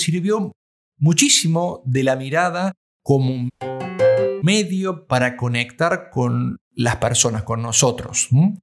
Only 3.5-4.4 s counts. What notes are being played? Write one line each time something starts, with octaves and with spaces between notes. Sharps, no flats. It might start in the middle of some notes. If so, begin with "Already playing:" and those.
C3
F#3
A#2 C5
G3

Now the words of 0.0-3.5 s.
sirvió muchísimo de la mirada como un